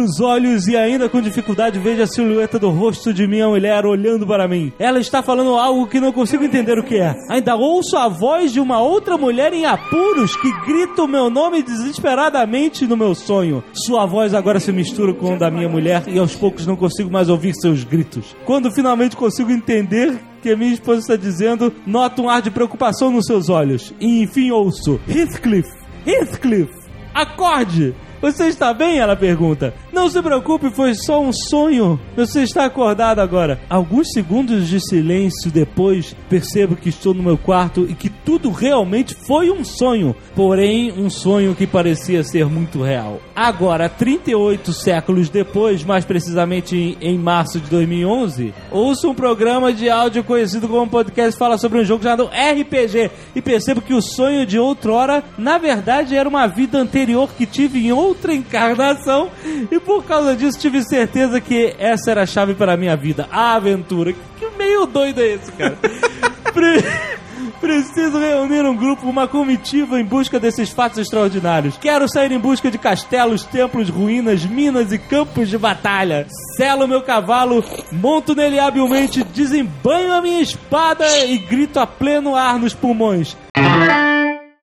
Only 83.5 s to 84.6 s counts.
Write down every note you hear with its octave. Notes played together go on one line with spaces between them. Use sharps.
C#3
F3
E3
E4
D4